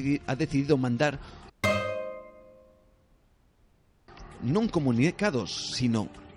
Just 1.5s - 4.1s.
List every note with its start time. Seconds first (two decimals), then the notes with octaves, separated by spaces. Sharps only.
1.64 C5 D#5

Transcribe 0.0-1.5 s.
ha decidido mandar